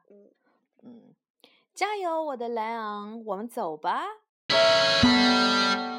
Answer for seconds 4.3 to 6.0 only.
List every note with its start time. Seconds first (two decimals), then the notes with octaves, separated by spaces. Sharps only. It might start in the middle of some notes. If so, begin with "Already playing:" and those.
4.50 C#4 E4 A#4 C#5 E5
5.03 G3 B3 A4 D#5 F#5 B5